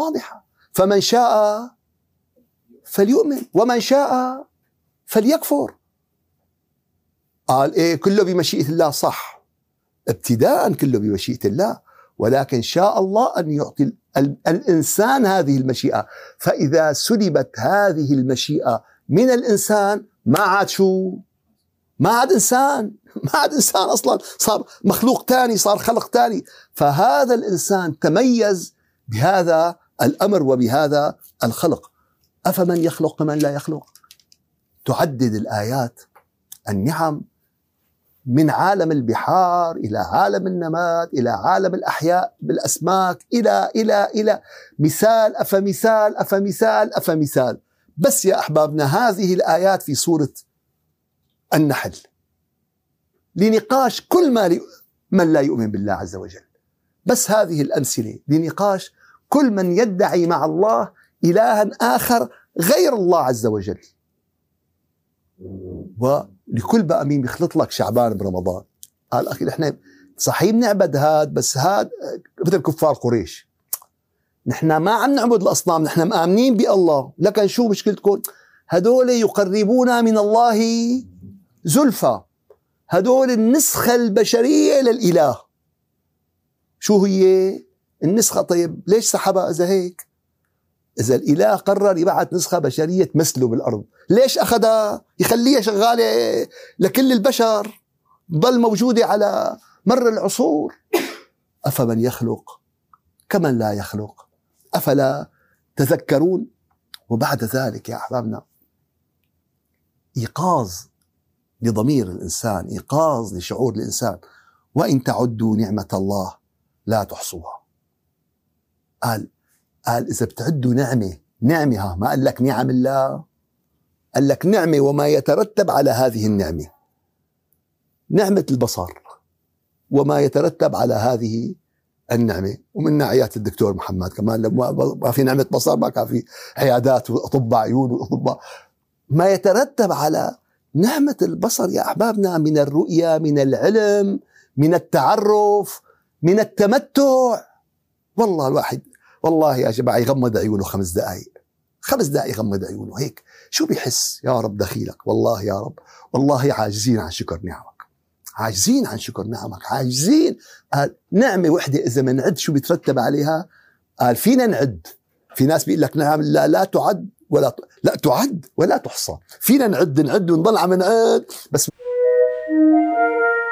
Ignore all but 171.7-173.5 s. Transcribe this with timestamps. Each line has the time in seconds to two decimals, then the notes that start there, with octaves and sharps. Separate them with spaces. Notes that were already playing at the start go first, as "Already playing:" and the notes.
171.79 B4
172.01 D#5
172.24 D#5
172.47 D#4
172.70 F5
172.93 A#4
173.15 A#4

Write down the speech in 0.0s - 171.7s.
واضحة. فمن شاء فليؤمن ومن شاء فليكفر. قال إيه كله بمشيئة الله صح. ابتداء كله بمشيئة الله ولكن شاء الله أن يعطي الإنسان هذه المشيئة. فإذا سلبت هذه المشيئة من الإنسان ما عاد شو؟ ما عاد إنسان ما عاد إنسان أصلا صار مخلوق ثاني صار خلق ثاني فهذا الإنسان تميز بهذا الأمر وبهذا الخلق. أفمن يخلق من لا يخلق؟ تعدد الآيات النعم من عالم البحار إلى عالم النماد إلى عالم الأحياء بالأسماك إلى إلى إلى. مثال أفمثال أفمثال أفمثال. بس يا أحبابنا هذه الآيات في سورة النحل لنقاش كل ما من لا يؤمن بالله عز وجل. بس هذه الأمثلة لنقاش كل من يدعي مع الله إلها آخر غير الله عز وجل. ولكل بقى مين بيخلط لك شعبان برمضان قال أخي نحن صحيح بنعبد هاد بس هاد مثل كفار قريش. نحن ما عم نعبد الأصنام نحن مآمنين بألله. لكن شو مشكلتكم؟ هدول يقربونا من الله زلفى. هدول النسخة البشرية للإله. شو هي؟ النسخة. طيب ليش سحبها إذا هيك؟ إذا الإله قرر يبعث نسخة بشرية تمثله بالأرض. ليش أخذها؟ يخليها شغالة لكل البشر. ضل موجودة على مر العصور. أفمن يخلق؟ كمن لا يخلق؟ أفلا تذكرون؟ وبعد ذلك يا أحبابنا إيقاظ لضمير الإنسان إيقاظ لشعور الإنسان. وإن تعدوا نعمة الله لا تحصوها. قال قال إذا بتعدوا نعمة نعمة ها ما قال لك نعم الله؟ قال لك نعمة وما يترتب على هذه النعمة. نعمة البصر وما يترتب على هذه النعمة. ومن عيادة الدكتور محمد كمان لما ما في نعمة بصر ما كان في عيادات وأطباء عيون وأطباء. ما يترتب على نعمة البصر يا أحبابنا من الرؤية من العلم من التعرف من التمتع. والله الواحد والله يا جماعة يغمض عيونه خمس دقائق خمس دقائق يغمض عيونه. هيك شو بيحس؟ يا رب دخيلك. والله يا رب والله عاجزين عن شكر نعمك. عاجزين عن شكر نعمك. عاجزين. قال نعمة وحدة إذا منعد شو بيترتب عليها؟ قال فينا نعد. في ناس بيقول لك نعم لا لا تعد. ولا. لا تعد ولا تحصى. فينا نعد نعد ونضل عم نعد بس